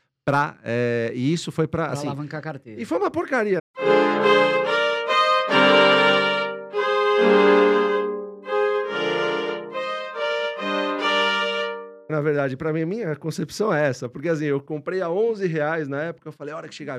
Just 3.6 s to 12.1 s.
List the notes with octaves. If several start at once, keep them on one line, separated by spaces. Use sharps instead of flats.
D3 F3 G#3 D4 G#4 C5
G#4 C5
A#4 D5
C5 D#5
D3 G3 C4 A#4 D5
G#4 C5
G3 A#3 D4
G#4 C5
D3 F3 G#3 A#4 D5
C5 D#5
A#4 D5
G3 D4 C5 D#5
A#4 D5